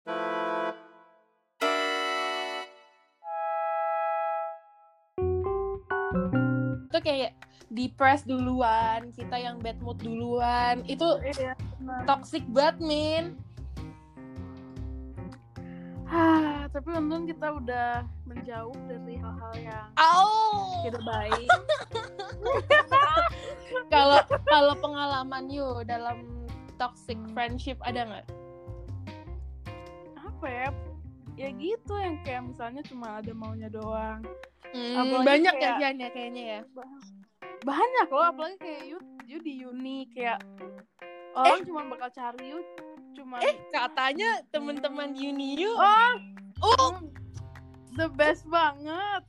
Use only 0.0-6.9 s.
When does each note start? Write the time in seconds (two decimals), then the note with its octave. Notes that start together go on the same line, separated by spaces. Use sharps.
0.07 F3 A3 E4 B4
1.61 A#3 D4 F#4 E5 B5
3.25 E5 G#5
5.18 F2 F#4
5.44 A1 G4 C6
5.90 G4 F#5 A5 B5 C#6 F#6
6.12 A#1 F3 F#3 C5 E6
6.32 B2 C4 D4 C5 F6